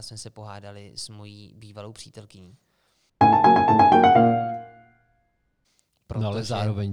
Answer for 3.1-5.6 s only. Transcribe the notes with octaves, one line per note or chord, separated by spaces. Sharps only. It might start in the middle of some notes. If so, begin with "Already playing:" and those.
A2 G#5
A5
F#3 A#3 G#5
G#5
A2 A5
G#5
F#3 A#3 G5
F#5
A#2 F5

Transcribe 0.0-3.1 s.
jsme se pohádali s mojí bývalou přítelkyní.